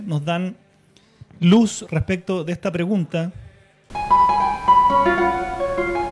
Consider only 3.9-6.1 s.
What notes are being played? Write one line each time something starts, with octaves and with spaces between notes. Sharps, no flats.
G#5
B5
G#5
G5
B5
C#4
F4
F#5
C#5
F4
G#5